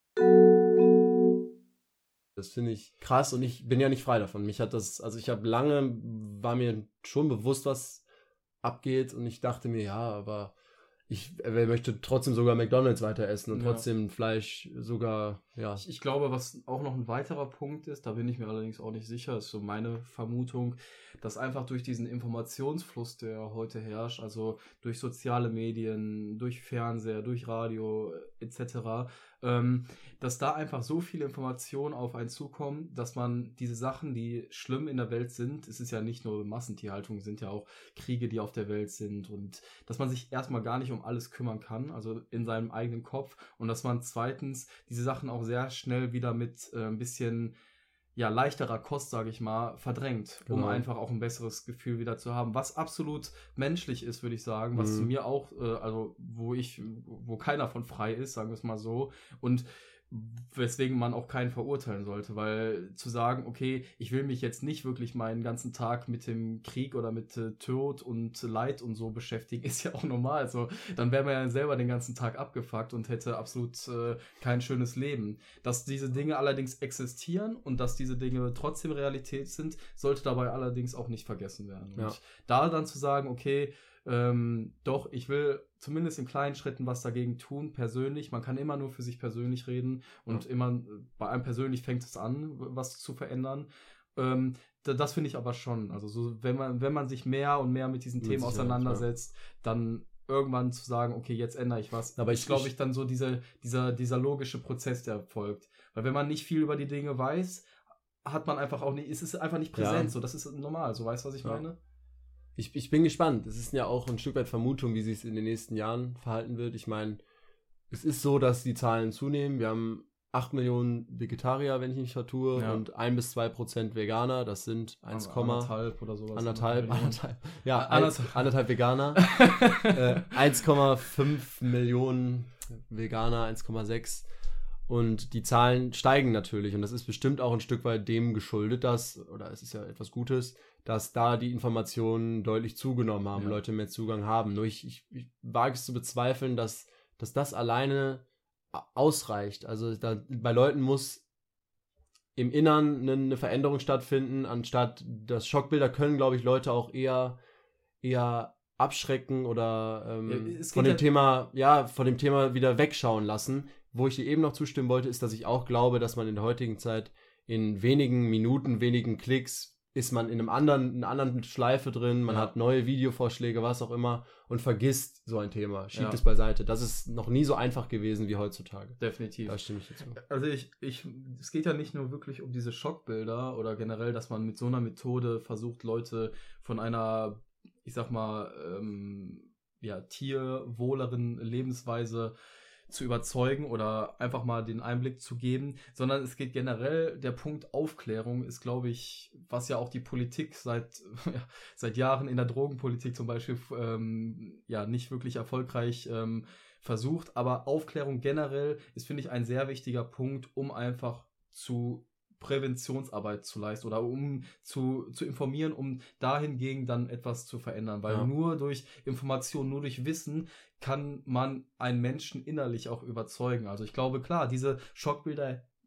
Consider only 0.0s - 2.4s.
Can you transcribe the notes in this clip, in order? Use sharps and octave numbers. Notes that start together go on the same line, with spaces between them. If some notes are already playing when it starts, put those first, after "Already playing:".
F#3 B3 F#4 A4
F#3 B3 F#4